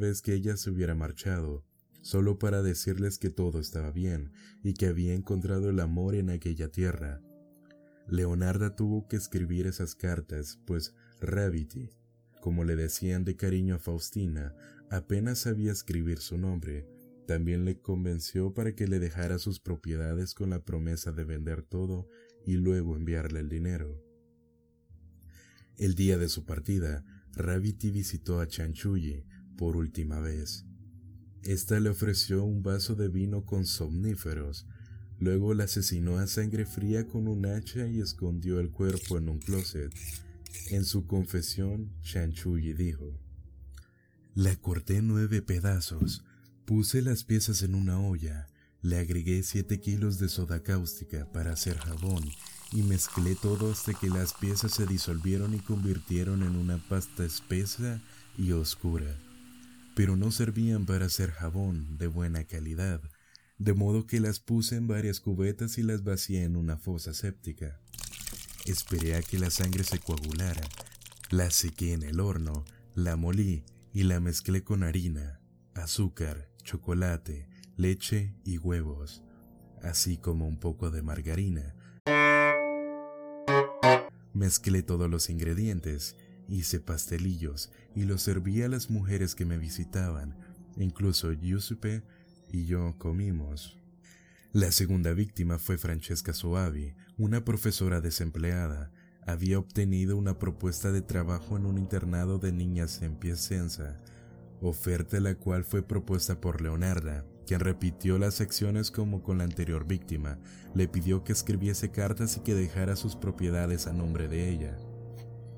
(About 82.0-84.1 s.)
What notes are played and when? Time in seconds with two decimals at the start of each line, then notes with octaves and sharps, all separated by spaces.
82.07 D3
83.48 C#3
83.83 B2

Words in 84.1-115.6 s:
Mezclé todos los ingredientes, hice pastelillos y los serví a las mujeres que me visitaban Incluso Giuseppe y yo comimos. La segunda víctima fue Francesca Soavi, una profesora desempleada. Había obtenido una propuesta de trabajo en un internado de niñas en Piacenza, oferta la cual fue propuesta por Leonarda, quien repitió las acciones como con la anterior víctima. Le pidió que escribiese cartas y que dejara sus propiedades a nombre de ella.